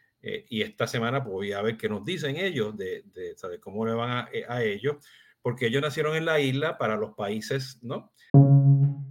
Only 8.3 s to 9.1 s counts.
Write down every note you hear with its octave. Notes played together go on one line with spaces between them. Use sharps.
C#3